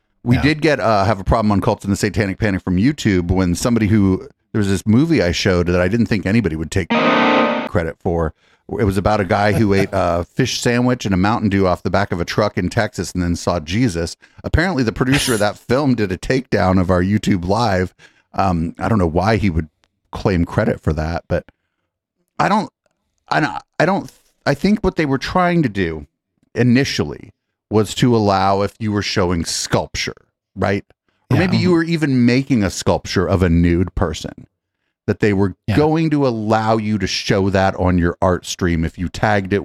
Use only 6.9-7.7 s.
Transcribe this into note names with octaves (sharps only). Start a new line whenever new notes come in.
A3 A#3 C4 D4 D#5